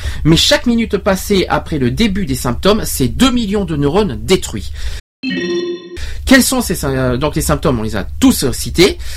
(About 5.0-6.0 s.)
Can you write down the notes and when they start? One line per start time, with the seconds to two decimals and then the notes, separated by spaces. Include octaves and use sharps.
5.23 C4
5.30 F#3
5.37 F4